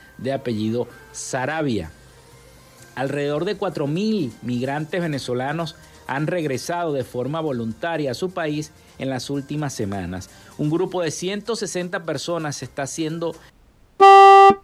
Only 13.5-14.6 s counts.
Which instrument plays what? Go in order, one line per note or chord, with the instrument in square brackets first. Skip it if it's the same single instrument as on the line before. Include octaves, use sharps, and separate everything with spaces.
[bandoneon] G4